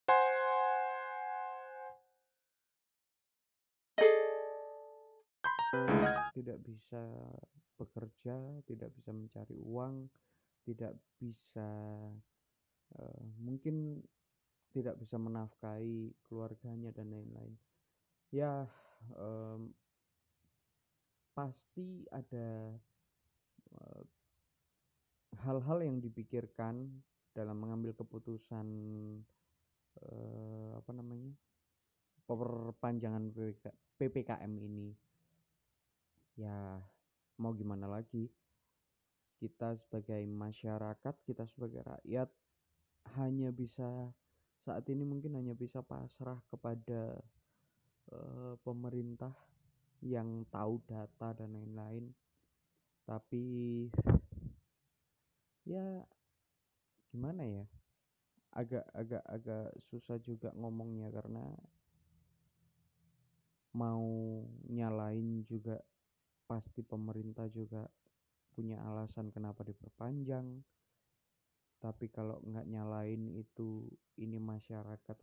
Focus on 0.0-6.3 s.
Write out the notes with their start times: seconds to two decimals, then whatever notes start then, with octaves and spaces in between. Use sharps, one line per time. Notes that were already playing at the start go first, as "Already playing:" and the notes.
0.08 C5 F#5 G#5 C6
3.98 G#4 A4 D5 D#5
5.44 B5 C6 G6
5.59 A#5
5.73 C3 B4
5.88 C#2 D3 G#3 A3 E4 G#4
6.02 D#5 F#5 F6 G#6
6.16 G#5 D#6